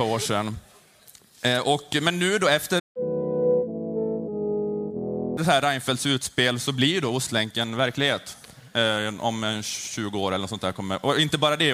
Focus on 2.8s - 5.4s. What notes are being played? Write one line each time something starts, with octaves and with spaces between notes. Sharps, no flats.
E2 D#3 F#3 A3 B4
F#2 E3 A3
A4
E2 D#3 G#3 G#4
E2 B2 G#3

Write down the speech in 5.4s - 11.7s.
det här Reinfeldts utspel, så blir ju då Ostlänken verklighet. Eh, om en 20 år eller något sånt där. Kommer. Och inte bara det,